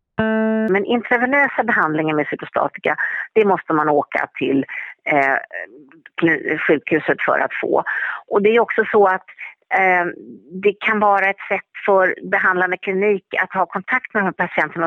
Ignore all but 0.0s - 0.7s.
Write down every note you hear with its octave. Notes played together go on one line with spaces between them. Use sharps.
A3